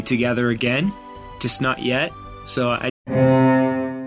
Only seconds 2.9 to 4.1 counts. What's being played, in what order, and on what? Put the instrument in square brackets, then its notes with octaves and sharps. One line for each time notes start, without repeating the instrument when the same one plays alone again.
[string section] C3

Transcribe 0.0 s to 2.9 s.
together again, just not yet. So I